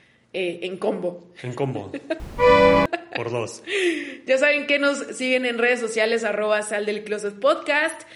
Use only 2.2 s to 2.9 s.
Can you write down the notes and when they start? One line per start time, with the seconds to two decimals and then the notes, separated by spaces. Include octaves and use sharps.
2.40 G2 E3 G3 C#4 B4 D5